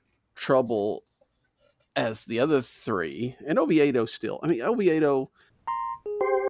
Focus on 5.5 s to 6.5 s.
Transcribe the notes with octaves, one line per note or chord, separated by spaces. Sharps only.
A#5 C6
G#4
G4 C5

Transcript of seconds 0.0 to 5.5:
trouble as the other three. And Oviedo still. I mean, Oviedo,